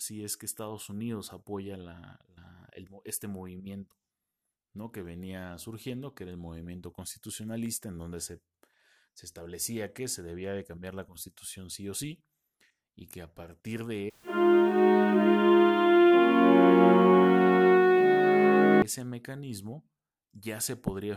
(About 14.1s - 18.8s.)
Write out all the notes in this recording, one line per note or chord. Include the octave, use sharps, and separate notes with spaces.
G#3 D#4 F4
F#4
F4
F#3 A#3 C#4
F#4
D#3 G#3 C#4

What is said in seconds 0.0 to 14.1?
si es que Estados Unidos apoya este movimiento que venía surgiendo, que era el movimiento constitucionalista, en donde se, se establecía que se debía de cambiar la constitución sí o sí, y que a partir de